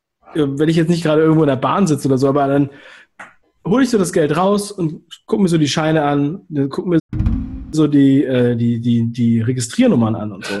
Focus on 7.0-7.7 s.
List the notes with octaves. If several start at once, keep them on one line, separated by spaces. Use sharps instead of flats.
G#2
G#3
A#3
C4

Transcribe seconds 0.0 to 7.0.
wenn ich jetzt nicht gerade irgendwo in der Bahn sitze oder so, aber dann hole ich so das Geld raus und gucke mir so die Scheine an, gucke mir